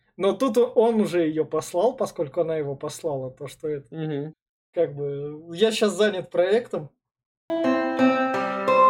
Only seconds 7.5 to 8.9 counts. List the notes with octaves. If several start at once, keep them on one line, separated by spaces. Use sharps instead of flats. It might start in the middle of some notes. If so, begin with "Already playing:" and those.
Already playing: E4
C4
C4
G3
C5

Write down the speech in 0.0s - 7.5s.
Но тут он уже ее послал, поскольку она его послала, то, что это Мгм. Как бы... Я сейчас занят проектом,